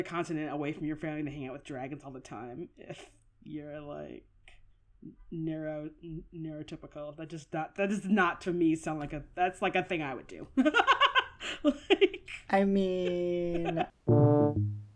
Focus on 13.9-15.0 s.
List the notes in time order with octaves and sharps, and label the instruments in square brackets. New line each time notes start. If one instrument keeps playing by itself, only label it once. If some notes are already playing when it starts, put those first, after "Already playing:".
[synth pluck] A#2 [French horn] D3
[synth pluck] C3
B2
A2
G#2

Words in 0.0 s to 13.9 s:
continent away from your family to hang out with dragons all the time if you're like neuro neurotypical. That just not that does not to me sound like a that's like a thing i would do. Like I mean,